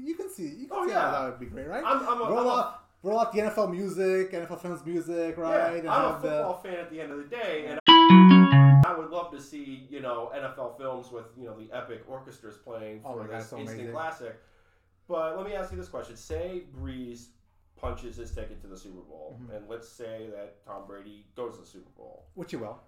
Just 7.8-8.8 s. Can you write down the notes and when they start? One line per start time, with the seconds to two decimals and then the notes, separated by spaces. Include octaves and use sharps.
7.88 E4 B5
8.10 F#3
8.31 C#4
8.52 C#3